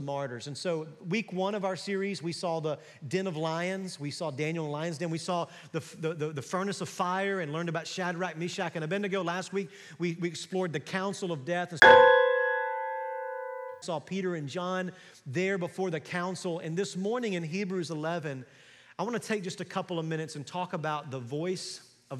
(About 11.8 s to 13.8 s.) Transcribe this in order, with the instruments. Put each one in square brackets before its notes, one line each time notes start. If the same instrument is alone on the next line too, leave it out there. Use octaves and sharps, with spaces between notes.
[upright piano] B4 C5 A5 G#6